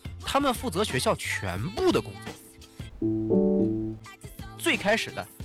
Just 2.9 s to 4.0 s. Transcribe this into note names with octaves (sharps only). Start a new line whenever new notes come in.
A2
G3 D4 F#4 A4
A2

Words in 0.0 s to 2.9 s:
他们负责学校全部的工作。